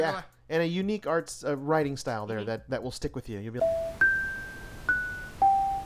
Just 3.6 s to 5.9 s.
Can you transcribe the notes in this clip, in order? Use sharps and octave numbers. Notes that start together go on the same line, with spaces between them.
E5
G6
F#6
G5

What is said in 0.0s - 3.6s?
gonna lie. and a unique arts uh, writing style there that that will stick with you. You'll be